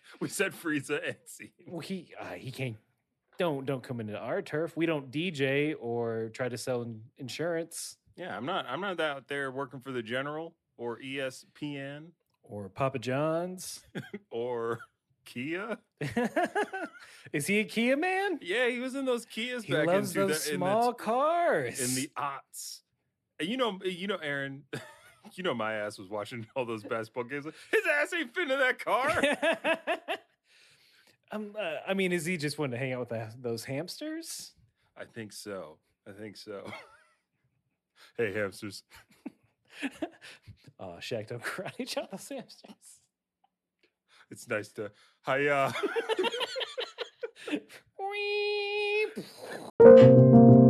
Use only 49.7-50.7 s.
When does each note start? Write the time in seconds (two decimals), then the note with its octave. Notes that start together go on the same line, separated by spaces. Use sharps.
49.80 A#4
49.85 A#3 C5
50.01 C3
50.16 C3
50.33 A#3
50.48 C3